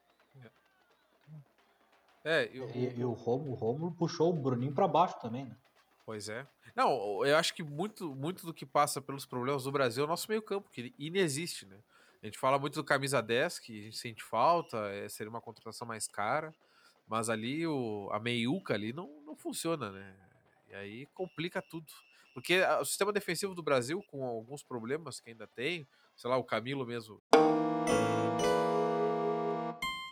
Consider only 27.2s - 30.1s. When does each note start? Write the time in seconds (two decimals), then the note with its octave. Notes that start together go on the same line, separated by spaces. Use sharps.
27.33 D#3 E3 A#3
27.87 A2 C#4 B4 E5
28.39 G#4 B4 D5
29.82 C6